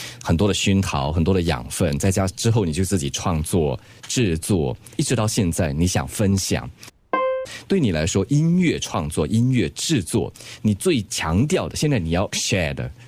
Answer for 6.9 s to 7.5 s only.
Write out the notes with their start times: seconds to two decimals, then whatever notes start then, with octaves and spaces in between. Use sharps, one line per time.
7.13 C5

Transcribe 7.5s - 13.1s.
对你来说，音乐创作、音乐制作，你最强调的，现在你要 share 的，